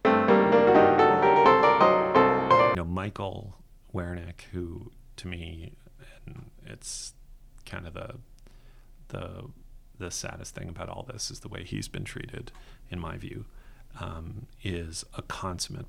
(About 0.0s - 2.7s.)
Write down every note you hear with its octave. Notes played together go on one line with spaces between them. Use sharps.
G2 A3 C4
G3 A#3
D#3
A#3 D4
F#4
G2 D#4 G4
F#4 A4
F#3
G4 A#4
A#4
C2 A4 C5
A#4 D5
F#3 C5 D#5
C2 A4 C5
A#2 C5
D5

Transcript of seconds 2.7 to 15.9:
know, Michael Wernick, who to me, and it's kind of the the the saddest thing about all this is the way he's been treated, in my view, um, is a consummate